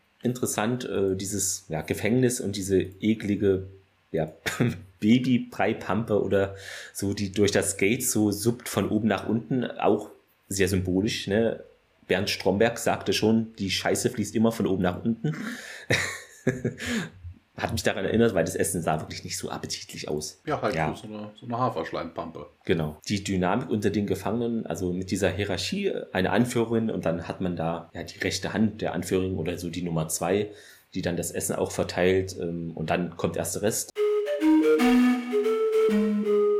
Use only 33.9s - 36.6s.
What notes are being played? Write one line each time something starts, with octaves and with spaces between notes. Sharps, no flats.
G#4
D5
D#4
A#4
B3
G#4
A4
A4
G#3
G#4